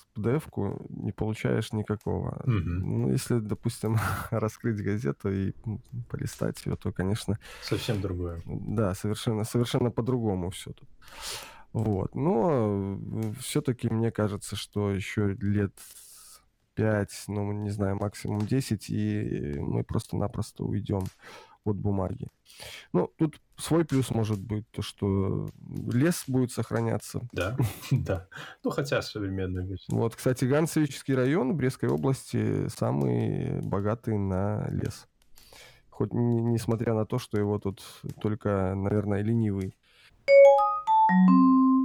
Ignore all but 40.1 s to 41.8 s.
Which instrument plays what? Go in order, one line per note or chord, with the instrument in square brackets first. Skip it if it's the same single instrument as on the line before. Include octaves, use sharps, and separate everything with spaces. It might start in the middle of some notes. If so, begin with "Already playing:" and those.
[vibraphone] C#5
G#5
D#6
A5
F#3
C4